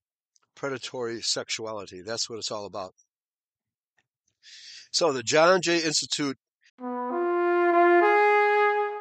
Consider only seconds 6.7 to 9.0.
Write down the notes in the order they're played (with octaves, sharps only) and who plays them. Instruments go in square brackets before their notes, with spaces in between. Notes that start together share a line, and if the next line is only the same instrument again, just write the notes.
[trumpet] B3
F4
F4
G#4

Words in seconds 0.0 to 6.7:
predatory sexuality. That's what it's all about. So the John Jay Institute,